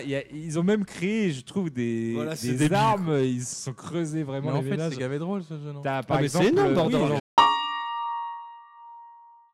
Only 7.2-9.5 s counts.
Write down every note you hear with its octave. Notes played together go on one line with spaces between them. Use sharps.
A#5 C#6 D6